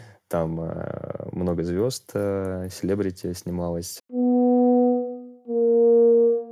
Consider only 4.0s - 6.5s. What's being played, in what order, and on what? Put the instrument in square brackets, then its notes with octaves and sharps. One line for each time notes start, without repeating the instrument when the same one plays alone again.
[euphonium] B3
A#3